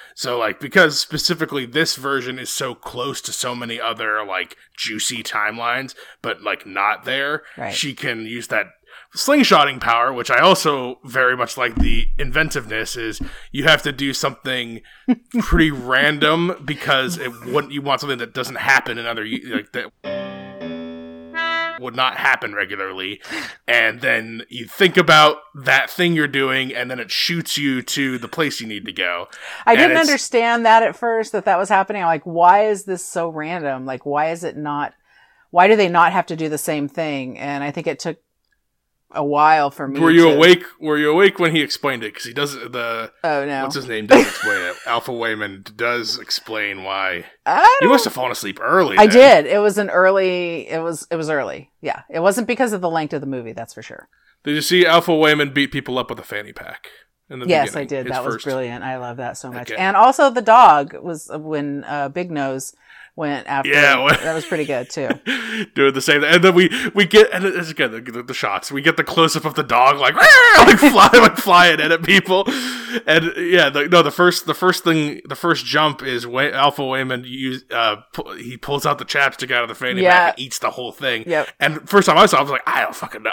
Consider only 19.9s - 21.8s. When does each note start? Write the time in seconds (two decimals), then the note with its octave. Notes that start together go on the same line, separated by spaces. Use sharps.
20.04 G2 C3 G3
20.61 E2
21.35 E4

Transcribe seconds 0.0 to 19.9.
So like because specifically this version is so close to so many other like juicy timelines, but like not there, Right. she can use that slingshotting power, which I also very much like the inventiveness is you have to do something pretty random because it wouldn't you want something that doesn't happen in other like that